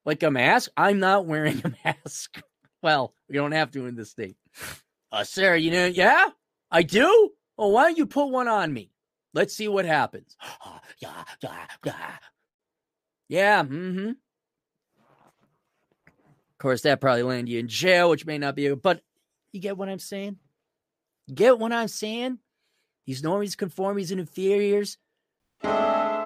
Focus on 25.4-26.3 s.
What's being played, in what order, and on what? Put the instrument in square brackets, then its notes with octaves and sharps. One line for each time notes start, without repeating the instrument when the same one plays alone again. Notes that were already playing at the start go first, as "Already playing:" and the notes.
[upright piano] G#3 A3 [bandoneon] C4 D4 G#4 [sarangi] E5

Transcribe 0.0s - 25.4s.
like a mask. I'm not wearing a mask. well, we don't have to in this state. Uh, Sarah, you know, yeah, I do. Well, why don't you put one on me? Let's see what happens. yeah, yeah, yeah. Yeah, mm-hmm. Of course, that probably land you in jail, which may not be, but you get what I'm saying? You get what I'm saying? These normies, conformies, and inferiors